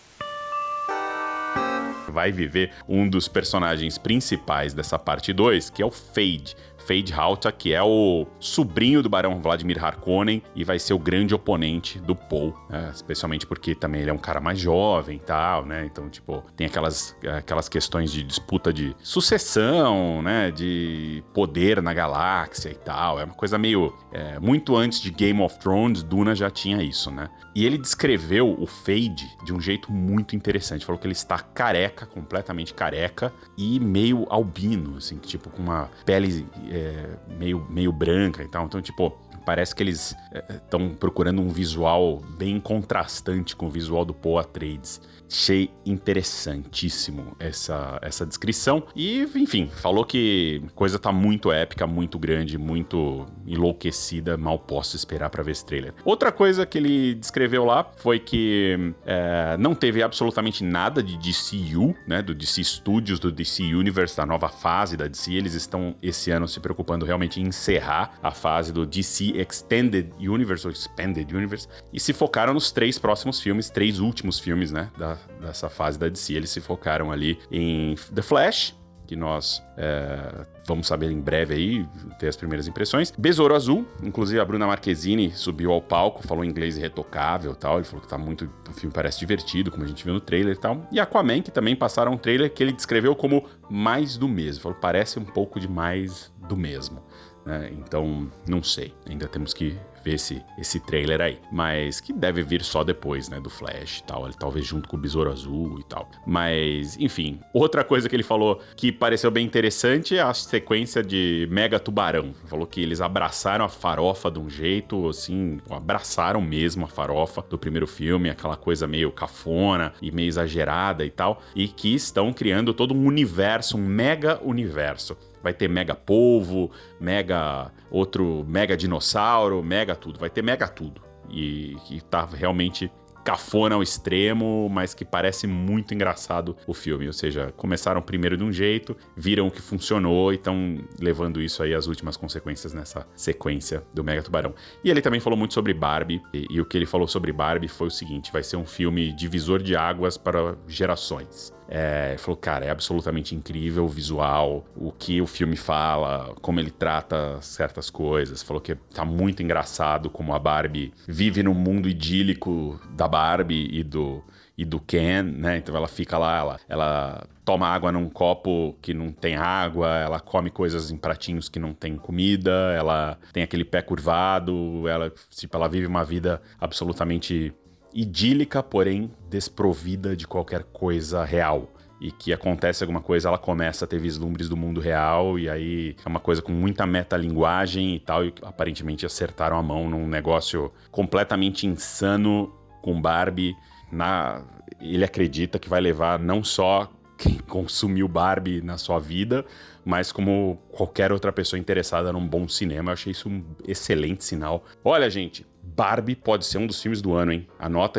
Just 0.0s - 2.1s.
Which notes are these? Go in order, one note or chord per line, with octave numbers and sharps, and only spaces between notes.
D5
D6
D#4 G4 A4 B4 F#5
A#3 C#4 G4 C5 D#6 E6
C6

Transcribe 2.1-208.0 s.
vai viver um dos personagens principais dessa parte 2, que é o Fade. Fade Hauta, que é o sobrinho do Barão Vladimir Harkonnen e vai ser o grande oponente do Paul, né? especialmente porque também ele é um cara mais jovem e tal, né? Então, tipo, tem aquelas, aquelas questões de disputa de sucessão, né? De poder na galáxia e tal. É uma coisa meio. É, muito antes de Game of Thrones, Duna já tinha isso, né? E ele descreveu o Fade de um jeito muito interessante. Falou que ele está careca, completamente careca e meio albino, assim, tipo, com uma pele é, meio, meio branca e tal. Então, tipo, parece que eles estão é, procurando um visual bem contrastante com o visual do Poa Trades. Achei interessantíssimo essa, essa descrição. E, enfim, falou que coisa tá muito épica, muito grande, muito enlouquecida. Mal posso esperar para ver esse trailer. Outra coisa que ele descreveu lá foi que é, não teve absolutamente nada de DCU, né? Do DC Studios, do DC Universe, da nova fase da DC. Eles estão esse ano se preocupando realmente em encerrar a fase do DC Extended Universe ou Expanded Universe e se focaram nos três próximos filmes, três últimos filmes, né? Da, dessa fase da DC. Eles se focaram ali em The Flash, que nós é, vamos saber em breve aí, ter as primeiras impressões. Besouro Azul, inclusive a Bruna Marquezine subiu ao palco, falou inglês irretocável tal, ele falou que tá muito, o filme parece divertido, como a gente viu no trailer e tal. E Aquaman, que também passaram um trailer que ele descreveu como mais do mesmo, falou parece um pouco de mais do mesmo. Né? Então, não sei, ainda temos que ver esse, esse trailer aí. Mas que deve vir só depois, né? Do Flash e tal. Ele, talvez junto com o Besouro Azul e tal. Mas, enfim. Outra coisa que ele falou que pareceu bem interessante é a sequência de Mega Tubarão. Falou que eles abraçaram a farofa de um jeito, assim, abraçaram mesmo a farofa do primeiro filme, aquela coisa meio cafona e meio exagerada e tal. E que estão criando todo um universo, um mega universo vai ter mega polvo, mega outro mega dinossauro, mega tudo, vai ter mega tudo. E que tá realmente cafona ao extremo, mas que parece muito engraçado o filme. Ou seja, começaram primeiro de um jeito, viram que funcionou e estão levando isso aí às últimas consequências nessa sequência do Mega Tubarão. E ele também falou muito sobre Barbie, e, e o que ele falou sobre Barbie foi o seguinte: vai ser um filme divisor de águas para gerações. É, falou, cara, é absolutamente incrível o visual, o que o filme fala, como ele trata certas coisas. Falou que tá muito engraçado como a Barbie vive no mundo idílico da Barbie e do, e do Ken, né? Então ela fica lá, ela, ela toma água num copo que não tem água, ela come coisas em pratinhos que não tem comida, ela tem aquele pé curvado, ela, tipo, ela vive uma vida absolutamente idílica, porém desprovida de qualquer coisa real. E que acontece alguma coisa, ela começa a ter vislumbres do mundo real, e aí é uma coisa com muita metalinguagem e tal, e aparentemente acertaram a mão num negócio completamente insano com Barbie. Na... Ele acredita que vai levar não só quem consumiu Barbie na sua vida, mas como qualquer outra pessoa interessada num bom cinema. Eu achei isso um excelente sinal. Olha, gente, Barbie pode ser um dos filmes do ano, hein? Anota